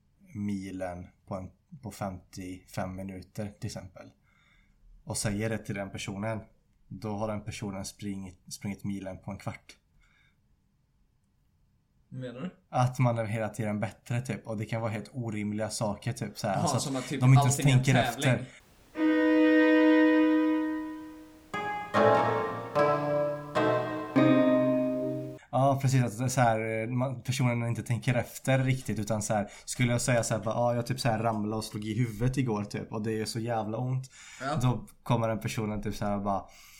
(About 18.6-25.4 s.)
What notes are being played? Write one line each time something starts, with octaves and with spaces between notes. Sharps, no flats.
D#4 B4
G#4
A#2 A3 C4 C#4 D#5
A#3 A4 A#5
D3 E4
B2 A3 D#4 C5 E5
C3 D#4